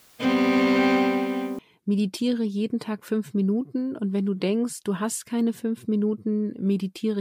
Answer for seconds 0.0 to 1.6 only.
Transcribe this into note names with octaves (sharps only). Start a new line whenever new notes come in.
G3 B3 C4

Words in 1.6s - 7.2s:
meditiere jeden Tag fünf Minuten und wenn du denkst, du hast keine fünf Minuten, meditiere